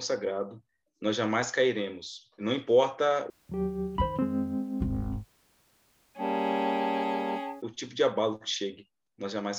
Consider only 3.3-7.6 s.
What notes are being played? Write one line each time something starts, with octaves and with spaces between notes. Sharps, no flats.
D#2 F#3 G4
F2 D#3 C5 B5
G#3 C4
D#1 G#1
G3 A#3 C#4 G#4 G5 A5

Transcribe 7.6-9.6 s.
o tipo de abalo que chegue, nós jamais